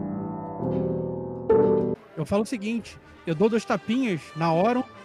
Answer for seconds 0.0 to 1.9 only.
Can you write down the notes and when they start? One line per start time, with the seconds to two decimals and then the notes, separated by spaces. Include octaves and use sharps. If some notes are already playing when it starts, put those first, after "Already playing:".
Already playing: A1 G2 E3
0.59 E2 B2 G3 C4
1.49 E2 B2 G3 D4 A4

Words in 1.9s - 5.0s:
Eu falo o seguinte: eu dou dois tapinhas na hora